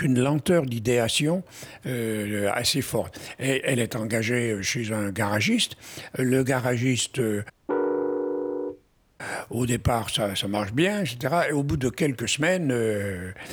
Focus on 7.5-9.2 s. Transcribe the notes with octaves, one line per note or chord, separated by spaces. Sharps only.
D4 F#4 G#4 A#4 B4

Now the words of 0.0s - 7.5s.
une lenteur d'idéation assez forte. Et elle est engagée chez un garagiste. Le garagiste,